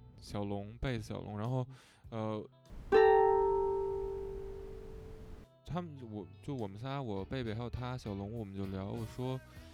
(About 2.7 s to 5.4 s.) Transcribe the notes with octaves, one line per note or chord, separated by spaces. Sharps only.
G4 A4 A#5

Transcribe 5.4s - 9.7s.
他们我就我们仨，我贝贝还有他小龙，我们就聊，我说